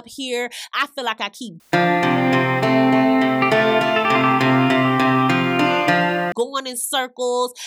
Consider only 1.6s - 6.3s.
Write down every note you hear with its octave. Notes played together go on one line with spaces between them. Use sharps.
F3 D4
C3
C4
C3
A3 C4
A3
C3
G4
A3 F4
A3
A4
G4
C3 F4
G4
C3 F4
C3
G4
C3
F3 F4
D4
F3